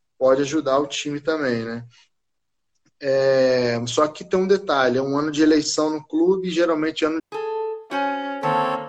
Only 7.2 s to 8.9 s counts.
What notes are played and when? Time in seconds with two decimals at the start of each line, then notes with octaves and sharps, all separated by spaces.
7.32 G#4 A4
7.91 C#4 F#4 C5 G#5
8.43 D3 D#3 A#3 C4 A4 C#5 A5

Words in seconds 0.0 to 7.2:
pode ajudar o time também, né? É, só que tem um detalhe, é um ano de eleição no clube, geralmente ano